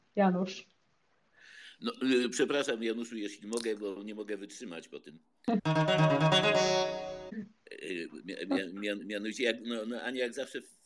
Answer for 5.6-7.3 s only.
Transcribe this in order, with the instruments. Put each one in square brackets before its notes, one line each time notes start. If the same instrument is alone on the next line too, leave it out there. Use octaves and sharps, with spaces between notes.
[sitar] D#3
D#3
F#3
D#3
C#3
D#3
F#3
G#3
F#3